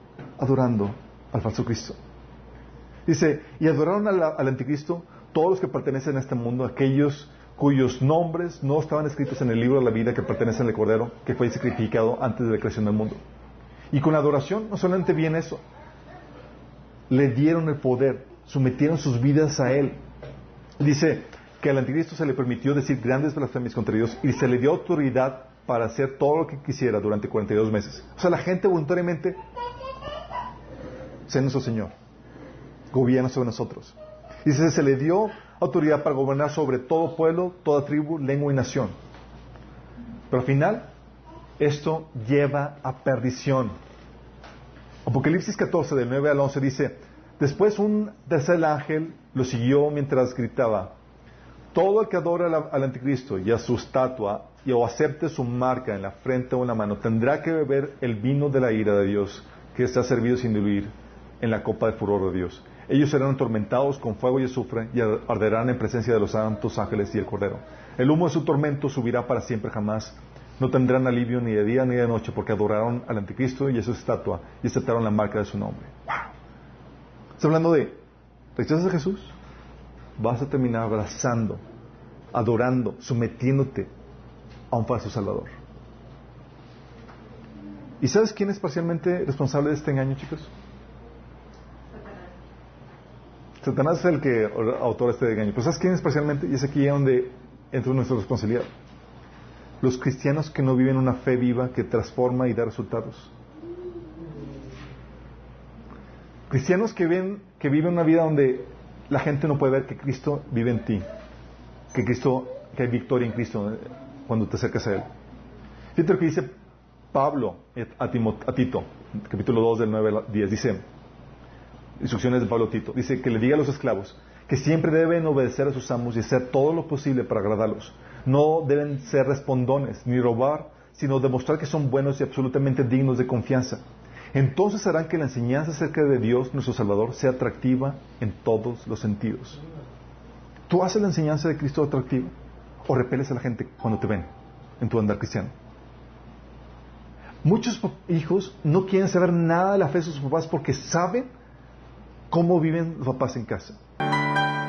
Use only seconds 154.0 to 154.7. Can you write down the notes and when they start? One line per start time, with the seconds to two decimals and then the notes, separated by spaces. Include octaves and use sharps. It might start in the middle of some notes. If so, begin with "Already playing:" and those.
Already playing: D3 F#3 A3 G5 G6
154.12 B5 B6
154.36 G5 G6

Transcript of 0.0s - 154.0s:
adorando al falso Cristo. Dice, y adoraron al, anticristo todos los que pertenecen a este mundo, aquellos cuyos nombres no estaban escritos en el libro de la vida que pertenece al Cordero, que fue sacrificado antes de la creación del mundo. Y con la adoración no solamente viene eso, le dieron el poder, sometieron sus vidas a Él. Dice que al anticristo se le permitió decir grandes blasfemias contra Dios y se le dio autoridad para hacer todo lo que quisiera durante 42 meses. O sea, la gente voluntariamente, sea nuestro Señor, gobierna sobre nosotros. Dice, se le dio autoridad para gobernar sobre todo pueblo, toda tribu, lengua y nación. Pero al final, esto lleva a perdición. Apocalipsis 14, del 9 al 11 dice, después un tercer ángel lo siguió mientras gritaba, todo el que adora al anticristo y a su estatua y o acepte su marca en la frente o en la mano tendrá que beber el vino de la ira de Dios que está servido sin diluir en la copa de furor de Dios. Ellos serán atormentados con fuego y azufre y arderán en presencia de los santos ángeles y el Cordero. El humo de su tormento subirá para siempre jamás no tendrán alivio ni de día ni de noche porque adoraron al anticristo y a su estatua y aceptaron la marca de su nombre. ¡Wow! Está hablando de, ¿rechazas a Jesús? Vas a terminar abrazando, adorando, sometiéndote a un falso Salvador. ¿Y sabes quién es parcialmente responsable de este engaño, chicos? Satanás es el que autor este engaño. Pero ¿sabes quién es parcialmente? Y es aquí donde entra nuestra responsabilidad los cristianos que no viven una fe viva que transforma y da resultados. Cristianos que ven que viven una vida donde la gente no puede ver que Cristo vive en ti, que Cristo que hay victoria en Cristo cuando te acercas a él. Fíjate lo que dice Pablo a, Tito, capítulo 2 del 9 al 10, dice instrucciones de Pablo a Tito, dice que le diga a los esclavos que siempre deben obedecer a sus amos y hacer todo lo posible para agradarlos no deben ser respondones ni robar, sino demostrar que son buenos y absolutamente dignos de confianza. Entonces harán que la enseñanza acerca de Dios, nuestro Salvador, sea atractiva en todos los sentidos. ¿Tú haces la enseñanza de Cristo atractiva o repeles a la gente cuando te ven en tu andar cristiano? Muchos hijos no quieren saber nada de la fe de sus papás porque saben cómo viven los papás en casa.